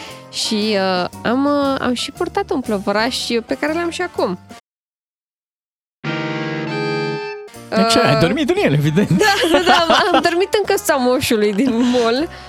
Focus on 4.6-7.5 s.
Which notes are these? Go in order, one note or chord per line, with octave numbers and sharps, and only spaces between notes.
D2 E3 D#4 G4 A#4
G#4 G5 A5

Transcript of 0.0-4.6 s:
Și uh, am, uh, am și purtat un plovăraș pe care l-am și acum.